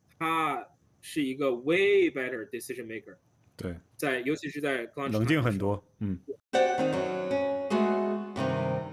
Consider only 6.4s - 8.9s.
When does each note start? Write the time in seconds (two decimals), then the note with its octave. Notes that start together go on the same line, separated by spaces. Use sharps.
6.53 F#4 G4 C5 D5 F#5 G5
6.78 D#3 C4 D#4
6.93 F#2 F#3
7.31 C#4
7.70 G#3 A3 B3 F#4 G#4
8.36 G2 C3 D#3 C4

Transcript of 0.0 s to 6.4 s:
他 是一个 way better decision maker，对，在尤其是在冷静很多，嗯，